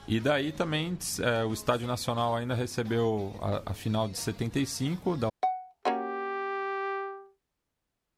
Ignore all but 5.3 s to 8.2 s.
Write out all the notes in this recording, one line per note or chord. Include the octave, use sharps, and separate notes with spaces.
F#5
A#3 C#4 F#4 G4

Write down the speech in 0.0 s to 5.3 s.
E daí também é, o Estádio Nacional ainda recebeu a, a final de 75 da